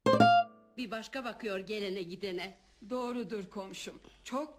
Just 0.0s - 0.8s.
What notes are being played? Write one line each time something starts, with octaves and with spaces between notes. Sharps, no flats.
C5
D5
F5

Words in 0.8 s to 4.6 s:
bir başka bakıyor gelene gidene. Doğrudur komşum. Çok